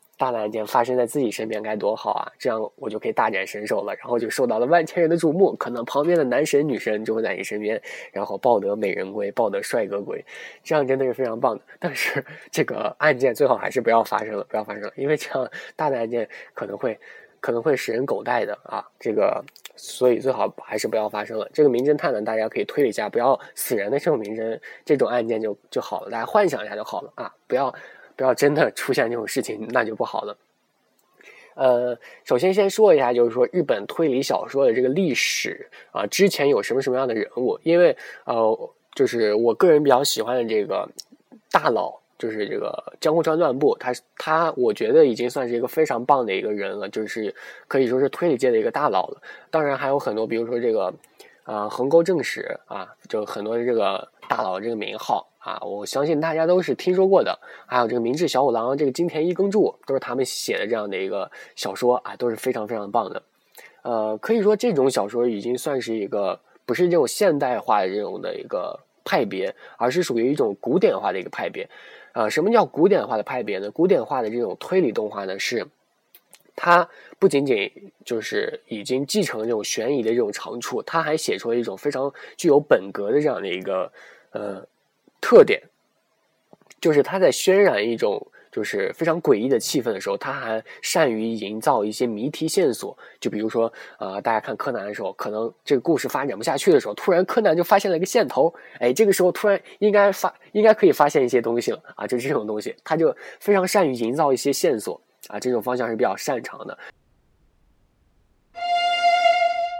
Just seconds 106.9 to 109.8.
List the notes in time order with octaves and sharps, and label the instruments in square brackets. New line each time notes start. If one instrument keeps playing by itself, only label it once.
[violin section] F5